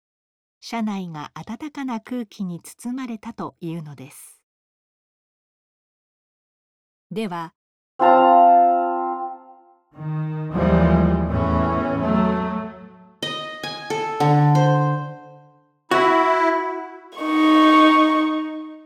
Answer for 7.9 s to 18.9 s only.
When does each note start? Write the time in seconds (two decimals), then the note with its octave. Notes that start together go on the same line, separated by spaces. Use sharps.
7.99 C4 F4 A5 A#5
9.94 D#3
10.54 D#2 E3 F3 G3 G#3
11.30 E2 A2 E3 C#4
11.99 F#3 A3
13.22 D#5
13.63 G#5
13.90 A4
14.20 D3
14.55 C5
15.91 E4 F#4
17.19 D#4 C#6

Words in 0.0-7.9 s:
車内が暖かな空気に包まれたというのです。では